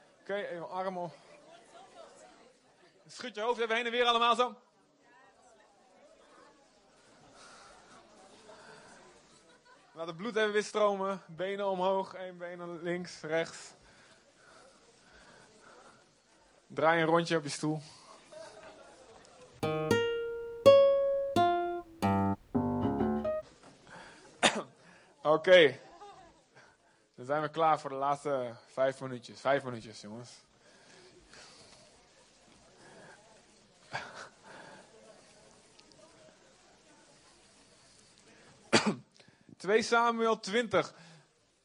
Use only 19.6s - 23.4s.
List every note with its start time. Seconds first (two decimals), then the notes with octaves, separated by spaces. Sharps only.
19.63 D#3
19.91 A#4
20.66 C#5
21.36 F4
22.02 G2
22.55 G1
22.83 C#2
23.00 D2
23.24 D#5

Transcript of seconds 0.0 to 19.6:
Oké, even arm op. Schud je hoofd even heen en weer allemaal zo. Laat het bloed even weer stromen. Benen omhoog, één been links, rechts. Draai een rondje op je stoel.